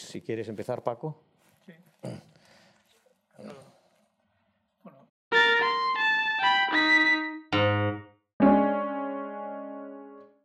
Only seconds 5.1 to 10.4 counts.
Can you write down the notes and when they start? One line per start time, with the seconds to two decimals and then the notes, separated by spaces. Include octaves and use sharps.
5.32 A#4 A6
5.62 C6
5.98 A5
6.40 G5 B5
6.71 D#4 B6
7.52 G#2
8.40 G#3 C#4 D4